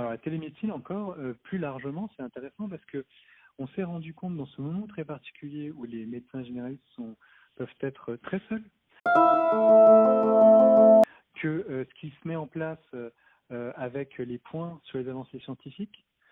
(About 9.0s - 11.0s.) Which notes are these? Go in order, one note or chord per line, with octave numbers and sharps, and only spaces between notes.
F5
E4 E5
E4
A3
A3
A3
C4
A3
A3
C4
A3